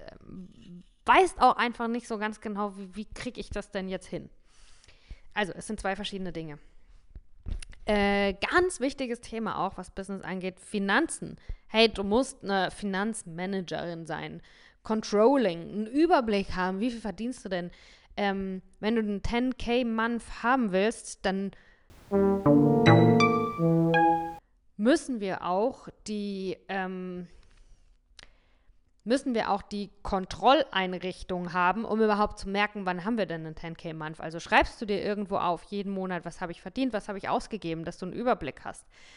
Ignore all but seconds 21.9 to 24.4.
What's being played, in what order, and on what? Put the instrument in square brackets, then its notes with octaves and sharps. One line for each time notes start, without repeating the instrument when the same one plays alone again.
[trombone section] D#2 G3
[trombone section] A1 A#3 A4 [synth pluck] D3
[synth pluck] A#2 E3 B6
D6
[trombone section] E3
[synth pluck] G#5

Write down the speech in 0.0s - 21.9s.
ähm, weißt auch einfach nicht so ganz genau, wie, wie kriege ich das denn jetzt hin. Also, es sind zwei verschiedene Dinge. Äh, ganz wichtiges Thema auch, was Business angeht, Finanzen. Hey, du musst eine Finanzmanagerin sein. Controlling, einen Überblick haben, wie viel verdienst du denn? Ähm, wenn du einen 10k-Month haben willst, dann